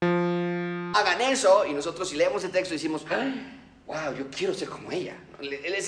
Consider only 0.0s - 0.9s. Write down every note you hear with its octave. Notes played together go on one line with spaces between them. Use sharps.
F3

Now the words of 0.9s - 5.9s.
hagan eso. Y nosotros si leemos el texto decimos, wow, yo quiero ser como ella. Él es